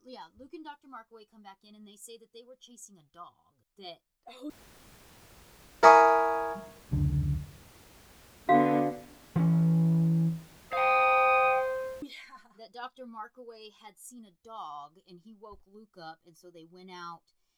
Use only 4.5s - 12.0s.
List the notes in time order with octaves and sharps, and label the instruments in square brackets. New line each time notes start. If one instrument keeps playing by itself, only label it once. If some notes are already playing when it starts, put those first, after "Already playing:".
[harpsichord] E4 A#4 E5 G#5 C#6 D#6
[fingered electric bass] F1 C#2 F#2 D3
[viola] D3 B3 [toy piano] F#4 F5
[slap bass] E3 C#4
[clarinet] C5 [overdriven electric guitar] F5 G5 [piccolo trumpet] D#6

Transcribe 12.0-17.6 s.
yeah. that Dr. Markaway had seen a dog and he woke Luke up, and so they went out,